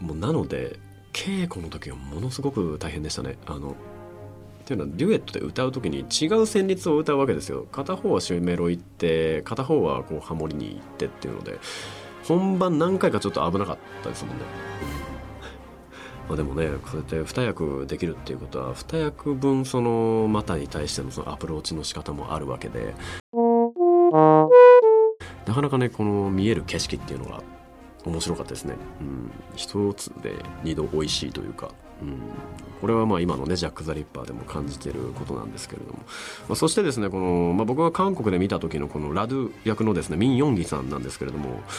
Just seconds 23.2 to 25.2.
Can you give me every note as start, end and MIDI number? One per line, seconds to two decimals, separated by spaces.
23.35 23.64 58
23.79 24.08 65
24.12 24.43 51
24.49 24.81 71
24.82 25.08 69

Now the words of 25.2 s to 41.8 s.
なかなかねこの見える景色っていうのが面白かったですね。うん、一つで二度美味しいというか、うん、これはまあ今のねジャック・ザ・リッパーでも感じてることなんですけれども、まあ、そしてですねこの、まあ、僕が韓国で見た時のこのラドゥ役のですねミン・ヨンギさんなんですけれども